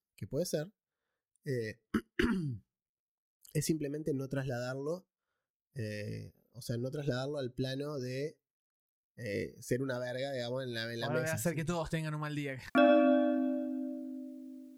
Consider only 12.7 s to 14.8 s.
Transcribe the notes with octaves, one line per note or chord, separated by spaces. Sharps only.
C4 D#4 D5